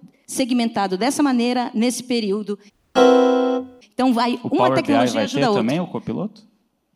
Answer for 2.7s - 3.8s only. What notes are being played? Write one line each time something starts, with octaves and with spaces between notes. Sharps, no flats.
C4 E4 F#4 A#4 B4